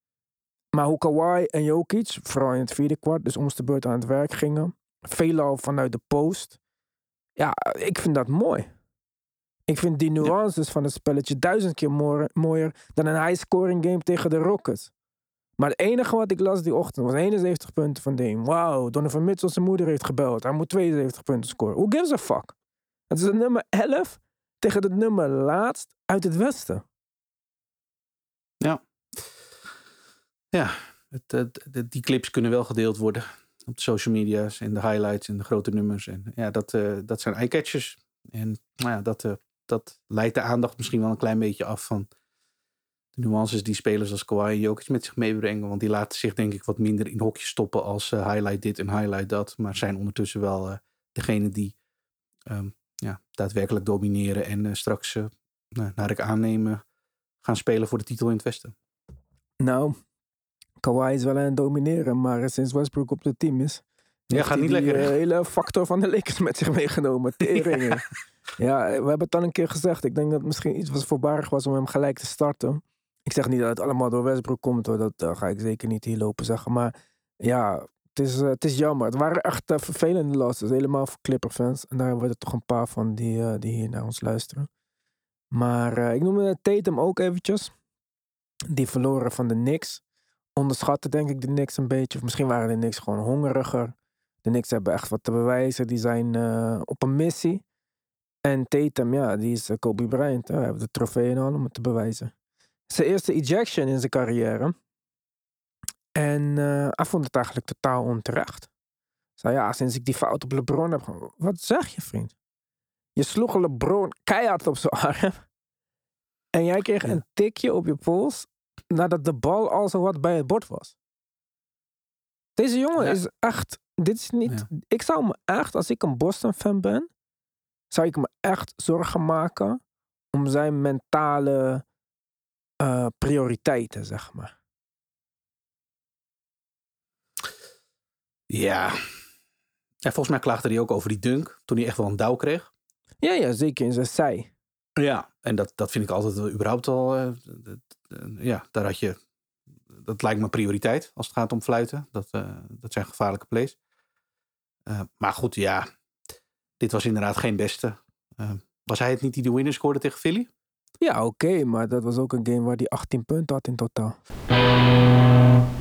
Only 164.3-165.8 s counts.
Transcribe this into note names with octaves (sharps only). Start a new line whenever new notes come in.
B2 G4 B4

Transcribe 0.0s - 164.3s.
Maar hoe Kawhi en Jokic, vooral in het vierde kwart, dus om de beurt aan het werk gingen. Veelal vanuit de post. Ja, ik vind dat mooi. Ik vind die nuances van het spelletje duizend keer mooier, mooier dan een high-scoring game tegen de Rockets. Maar het enige wat ik las die ochtend was 71 punten van Dame. Wauw, Donovan Mitchell zijn moeder heeft gebeld. Hij moet 72 punten scoren. Who gives a fuck? Het is het nummer 11 tegen het nummer laatst uit het westen. Ja. Ja, het, het- het- die clips kunnen wel gedeeld worden op de social media's en de highlights en de grote nummers. En ja, dat, eh, dat zijn eye-catchers. En nou ja, dat, eh, dat leidt de aandacht misschien wel een klein beetje af van de nuances die spelers als Kawhi en Jokic met zich meebrengen. Want die laten zich denk ik wat minder in hokjes stoppen als eh, highlight dit en highlight dat. Maar zijn ondertussen wel eh degene die ehm, ja, daadwerkelijk domineren en eh, straks, nou, naar ik aannemen, gaan spelen voor de titel in het Westen. Nou, Kawhi is wel aan het domineren, maar sinds Westbrook op het team is. Ja, heeft gaat niet die, lekker, eh, hele factor van de Lakers met zich meegenomen. Teringen. ja. We hebben het al een keer gezegd. Ik denk dat het misschien iets was voorbarig was om hem gelijk te starten. Ik zeg niet dat het allemaal door Westbrook komt hoor. Dat ga ik zeker niet hier lopen zeggen. Maar ja, het is, eh, het is jammer. Het waren echt eh, vervelende losses. Helemaal voor Clipper-fans. En daar er toch een paar van die, eh, die hier naar ons luisteren. Maar ik noemde Tatum ook eventjes. Die verloren van de Knicks. Onderschatten denk ik de Knicks een beetje. Of misschien waren de Knicks gewoon hongeriger. De Knicks hebben echt wat te bewijzen. Die zijn op een missie. En Tatum, ja, die is eh, Kobe Bryant. Hij heeft de trofee en al om het te bewijzen. Zijn eerste ejection in zijn carrière. En eh, hij vond het eigenlijk totaal onterecht. Zei ja, sinds ik die fout op LeBron heb. Wat zeg je, vriend? Je sloeg LeBron keihard op zijn arm. En jij kreeg Ja. een tikje op je pols. nadat de bal al zo wat bij het bord was. Deze jongen Ja. is echt. Dit is niet. Ja. Ik zou me echt, als ik een Boston-fan ben. Zou ik me echt zorgen maken. om zijn mentale eh, prioriteiten, zeg maar. Ja. En volgens mij klaagde hij ook over die dunk. Toen hij echt wel een douw kreeg. Ja, ja, zeker in zijn zij. Ja. En dat, dat vind ik altijd wel überhaupt al. eh, dat- eh, ja, daar had je. Dat lijkt me prioriteit als het gaat om fluiten. Dat, dat zijn gevaarlijke plays. Maar goed, ja. Dit was inderdaad geen beste. Eh, was hij het niet die de winner scoorde tegen Philly? Ja, oké, maar dat was ook een game waar hij 18 punten had in totaal.